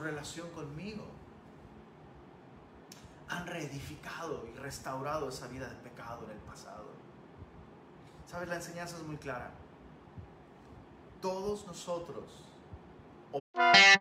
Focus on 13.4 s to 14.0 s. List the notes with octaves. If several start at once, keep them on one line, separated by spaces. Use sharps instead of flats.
B3 F4 B4 F5
G3